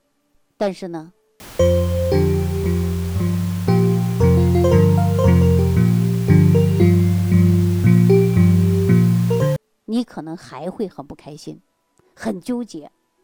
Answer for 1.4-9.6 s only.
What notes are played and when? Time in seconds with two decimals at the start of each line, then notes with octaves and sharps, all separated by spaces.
1.59 F2 F3 C5
2.12 F2 D3 F3 G4
2.64 F2 F3
3.15 G2
3.20 F3
3.68 A#2 F3 G4
4.20 F2 C3 F3 A#4
4.37 F4
4.55 F4
4.64 C5
4.71 G2 D3 F3 A#4
4.97 F5
5.19 C5
5.24 F2 C3 F3 A#4
5.41 A#4
5.59 G4
5.77 A#2 F3
6.28 G2 D3 F3 G4
6.55 A#4
6.80 G2 F3 F4
7.32 G2 F3
7.84 A#2 F3
8.10 G4
8.36 G2 F3
8.89 A#2 F3
9.30 A#4
9.40 D3 C5